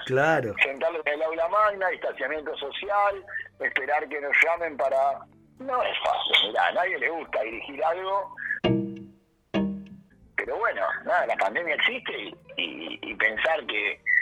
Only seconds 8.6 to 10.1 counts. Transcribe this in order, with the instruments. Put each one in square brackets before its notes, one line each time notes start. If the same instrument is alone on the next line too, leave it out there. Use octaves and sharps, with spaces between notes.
[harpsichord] C2 A#2 F3 A#3 D#4
D#2 D#3 G3 D#4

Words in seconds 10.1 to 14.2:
pero bueno, nada, la pandemia existe y, pensar que,